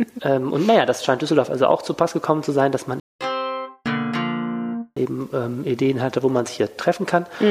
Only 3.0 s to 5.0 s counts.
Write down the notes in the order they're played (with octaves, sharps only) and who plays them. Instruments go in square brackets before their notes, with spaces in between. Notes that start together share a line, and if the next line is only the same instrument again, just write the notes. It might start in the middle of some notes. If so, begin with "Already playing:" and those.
[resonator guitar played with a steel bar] C4 G4 C5
[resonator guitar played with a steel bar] B2 D3 [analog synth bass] A#3
[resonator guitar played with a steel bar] D3 F3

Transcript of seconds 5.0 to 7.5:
eben ähm, Ideen hatte, wo man sich hier treffen kann.